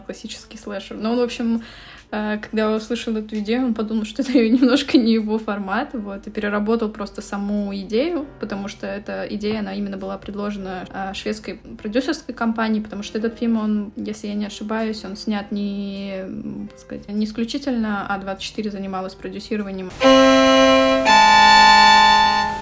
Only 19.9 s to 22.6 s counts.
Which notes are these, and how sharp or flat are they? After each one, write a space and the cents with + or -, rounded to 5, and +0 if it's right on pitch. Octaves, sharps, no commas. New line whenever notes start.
C4 +25 E5 +0
G#3 +0 A5 +0